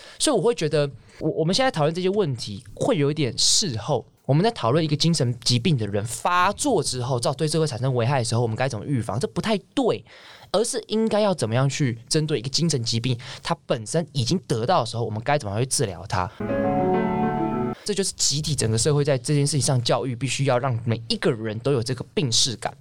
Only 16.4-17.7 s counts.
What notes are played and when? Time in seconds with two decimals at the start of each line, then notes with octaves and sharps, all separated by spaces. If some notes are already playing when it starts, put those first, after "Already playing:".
Already playing: A2 G#3
16.49 C#4
16.64 D3
16.79 F#3
16.94 A3
17.08 D3
17.23 A3
17.37 E4
17.51 B2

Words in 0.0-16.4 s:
所以我会觉得，我我们现在讨论这些问题，会有一点事后。我们在讨论一个精神疾病的人发作之后，造对社会产生危害的时候，我们该怎么预防？这不太对。而是应该要怎么样去针对一个精神疾病，它本身已经得到的时候，我们该怎么样去治疗它？